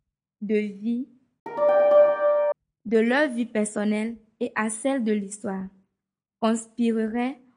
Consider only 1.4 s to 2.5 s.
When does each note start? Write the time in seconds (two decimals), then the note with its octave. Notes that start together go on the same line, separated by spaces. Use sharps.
1.46 A#4
1.57 D5
1.68 G5
1.80 G5
1.91 D5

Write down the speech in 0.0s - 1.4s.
de vie,